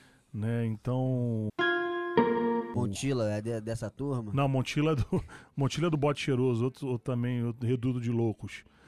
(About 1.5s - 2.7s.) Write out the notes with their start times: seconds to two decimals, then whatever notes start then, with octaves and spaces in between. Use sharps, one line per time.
1.59 F4 G#6
2.17 A#3 A#4